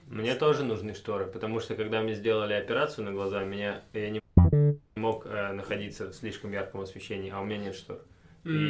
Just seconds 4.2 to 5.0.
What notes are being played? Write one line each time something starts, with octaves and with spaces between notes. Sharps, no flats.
F2
E3
D3